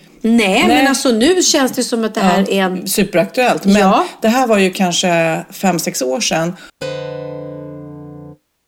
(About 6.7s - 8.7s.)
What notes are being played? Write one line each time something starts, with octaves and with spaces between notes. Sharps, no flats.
F2 D3 B4 C5 D#5